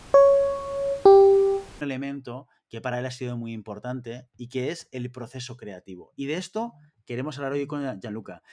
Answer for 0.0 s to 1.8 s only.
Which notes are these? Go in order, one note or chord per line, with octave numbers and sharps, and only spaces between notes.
C#5
G4